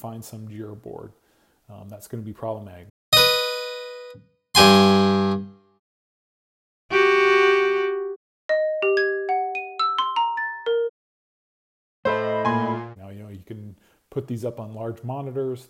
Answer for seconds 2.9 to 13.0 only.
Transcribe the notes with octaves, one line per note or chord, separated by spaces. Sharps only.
B4 D#5
G2 G4 G#5 C6
F#4 G4
D#5
G4
G#6
F#5
D#7
E6
C6
A#5
A6
A#4
A2 A4 C5 D#5 E5 B5
A#2 G#5 C6